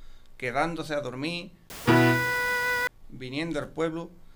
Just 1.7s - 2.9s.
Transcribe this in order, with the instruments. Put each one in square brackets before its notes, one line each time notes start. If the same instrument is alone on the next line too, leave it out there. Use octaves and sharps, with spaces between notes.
[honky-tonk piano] B2 B3 E4 [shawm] B4